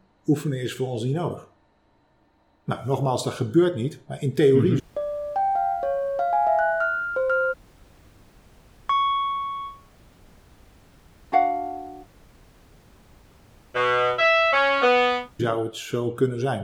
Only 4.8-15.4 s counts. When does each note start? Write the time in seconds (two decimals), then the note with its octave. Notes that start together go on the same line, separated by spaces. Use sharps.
4.97 D5
5.36 G5
5.55 F5
5.83 C#5
6.19 F5
6.33 G#5
6.47 E5
6.59 F#6
6.80 F6
7.16 C5
7.30 F6
8.89 C#6
11.32 D4 F#4 F5 F#5
13.75 B2
14.19 E5
14.53 C#4
14.82 B3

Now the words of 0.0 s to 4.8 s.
oefenen is voor ons niet nodig. Nou, nogmaals, dat gebeurt niet, maar in theorie Mhm.